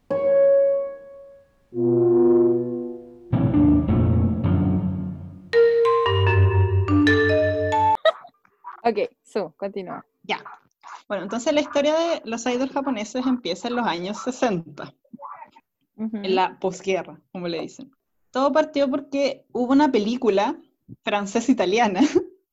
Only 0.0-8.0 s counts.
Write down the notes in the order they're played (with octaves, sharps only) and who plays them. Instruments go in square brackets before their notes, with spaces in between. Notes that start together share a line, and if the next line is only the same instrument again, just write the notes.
[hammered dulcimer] C#5
[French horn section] B2 F4
[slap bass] A2 C3 E3 F#3
D#2 D4
F1 F2 A#2 A3
F#2 D3 F3
[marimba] A#4
C6
G2
F#2
D4
A4
D#5
A5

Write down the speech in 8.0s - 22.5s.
Ok, su, continúa. Ya. Bueno, entonces la historia de los idols japoneses empieza en los años 60, Ujú. en la posguerra, como le dicen. Todo partió porque hubo una película francesa-italiana